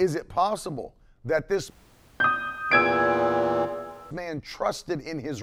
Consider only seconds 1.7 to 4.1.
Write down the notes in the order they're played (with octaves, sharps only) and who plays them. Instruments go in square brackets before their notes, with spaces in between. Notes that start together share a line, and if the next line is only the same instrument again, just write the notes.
[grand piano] D#6 G6
[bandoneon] E2 A#2 E3 [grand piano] E6 G#6 D7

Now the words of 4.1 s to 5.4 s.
man trusted in his